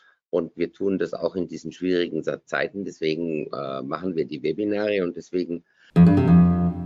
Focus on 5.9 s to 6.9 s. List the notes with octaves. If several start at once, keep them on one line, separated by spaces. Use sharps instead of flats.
F2
G2
C3
F2